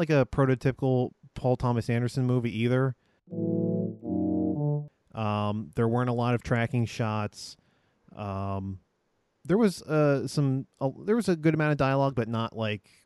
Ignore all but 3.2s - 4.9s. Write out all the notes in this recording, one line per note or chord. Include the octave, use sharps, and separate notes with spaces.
A2 E3 F#3
F#2 A#2 D#4
D3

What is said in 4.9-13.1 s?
Um, there weren't a lot of tracking shots. Um, there was uh some uh, there was a good amount of dialogue, but not like